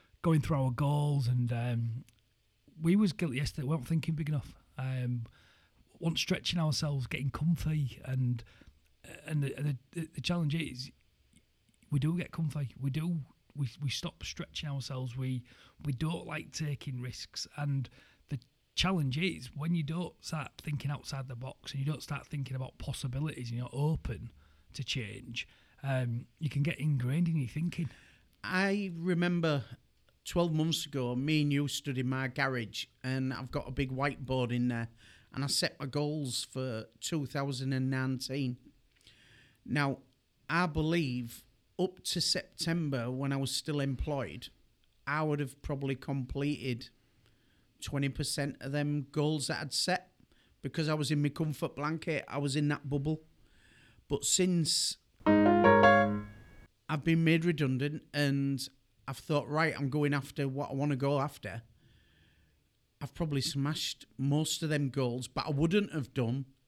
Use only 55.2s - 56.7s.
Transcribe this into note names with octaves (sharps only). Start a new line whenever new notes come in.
G#2 D#4
F4
G#2 A#4 C#5
C#5 F5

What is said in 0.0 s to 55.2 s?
going through our goals, and um, we was guilty yesterday. We weren't thinking big enough. Um, weren't stretching ourselves, getting comfy, and and the, and the, the challenge is we do get comfy. We do. We, we stop stretching ourselves. We we don't like taking risks. And the challenge is when you don't start thinking outside the box and you don't start thinking about possibilities and you're open to change, um, you can get ingrained in your thinking. I remember 12 months ago, me and you stood in my garage, and I've got a big whiteboard in there, and I set my goals for 2019. Now, I believe up to September, when I was still employed, I would have probably completed 20% of them goals that I'd set because I was in my comfort blanket, I was in that bubble. But since